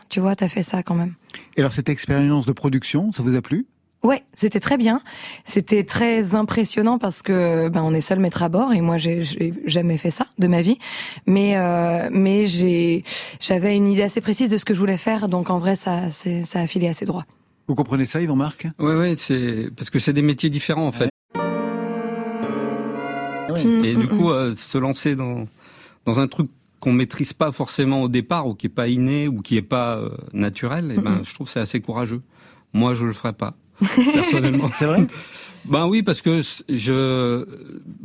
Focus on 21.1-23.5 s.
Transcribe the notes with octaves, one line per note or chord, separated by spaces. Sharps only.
F3 A3 A#3 C#4 A#4 D5
C#3 D4 C5
B4 F5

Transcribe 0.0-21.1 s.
tu vois, t'as fait ça quand même. Et alors cette expérience de production, ça vous a plu? Ouais, c'était très bien. C'était très impressionnant parce que ben on est seul maître à bord et moi j'ai j'ai jamais fait ça de ma vie. Mais euh, mais j'ai j'avais une idée assez précise de ce que je voulais faire donc en vrai ça ça a filé assez droit. Vous comprenez ça, Yvan Marc? Ouais, ouais, c'est parce que c'est des métiers différents en fait.